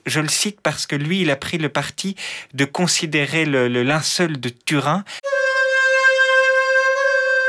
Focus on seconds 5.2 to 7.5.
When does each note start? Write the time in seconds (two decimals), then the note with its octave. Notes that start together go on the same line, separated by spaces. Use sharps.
5.24 C#5
5.32 C5
6.95 C#5
7.04 C5